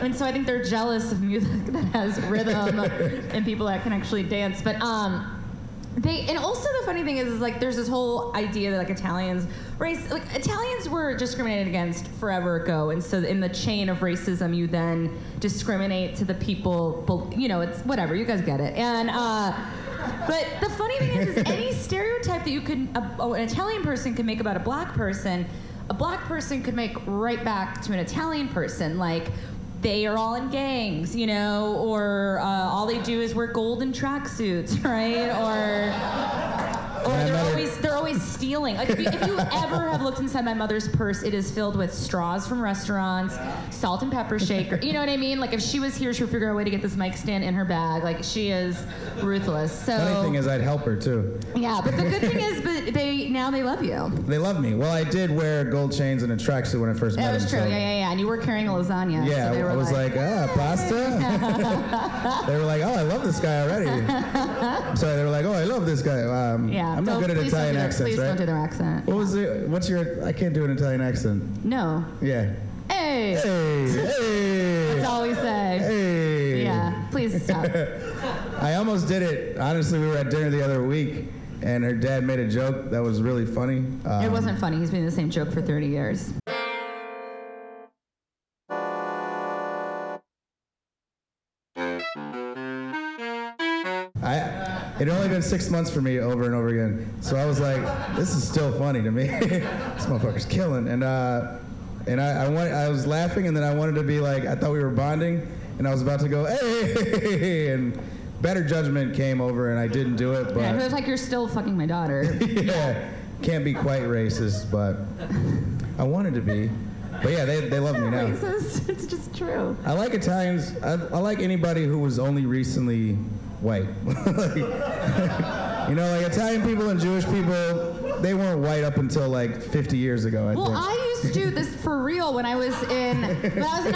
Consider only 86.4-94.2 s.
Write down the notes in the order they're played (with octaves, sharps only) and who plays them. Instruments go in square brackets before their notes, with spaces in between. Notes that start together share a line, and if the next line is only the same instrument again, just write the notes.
[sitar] A3 A#3 C4
[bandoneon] F3 G#3 D4 F#4 B4 D5
[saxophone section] F2
E5
D2
B2
C3
D#4
A#3
E4
F#3